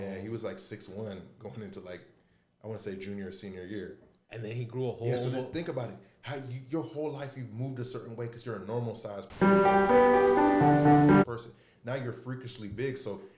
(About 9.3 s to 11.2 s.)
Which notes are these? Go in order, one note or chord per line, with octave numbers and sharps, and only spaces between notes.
G3
G4
B3
G4
D4
D3
D3
G3